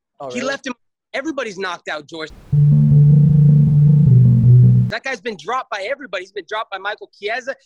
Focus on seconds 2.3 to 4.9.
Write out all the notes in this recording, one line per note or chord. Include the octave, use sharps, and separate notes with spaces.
D3
A3
D3
F3
D3
A3
D3
F3
B2
A3
B2
F#3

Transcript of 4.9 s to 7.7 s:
That guy's been dropped by everybody. He's been dropped by Michael Chiesa.